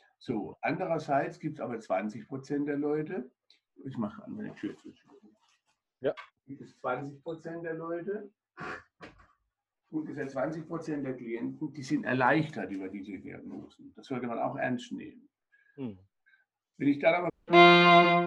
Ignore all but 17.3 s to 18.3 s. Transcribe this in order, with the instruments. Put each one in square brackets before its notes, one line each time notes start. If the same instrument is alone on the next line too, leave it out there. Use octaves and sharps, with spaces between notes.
[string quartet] F3 F4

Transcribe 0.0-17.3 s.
So, andererseits gibt es aber 20 Prozent der Leute, ich mache an meine Tür zu. Ja. Gibt es 20 Prozent der Leute, ungefähr 20 Prozent der Klienten, die sind erleichtert über diese Diagnosen. Das sollte man auch ernst nehmen. Hm. Wenn ich dann aber